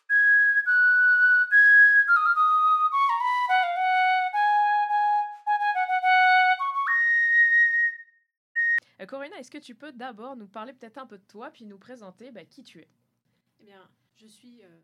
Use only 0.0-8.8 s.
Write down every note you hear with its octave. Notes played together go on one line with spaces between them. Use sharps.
G#6
F#6
G#6
F6
D#6
F6
D#6
C#6
A#5
B5
F#5
F5
F#5
G#5
G#5
G#5
G#5
F#5
F#5
F#5
C#6
C#6
A#6
A#6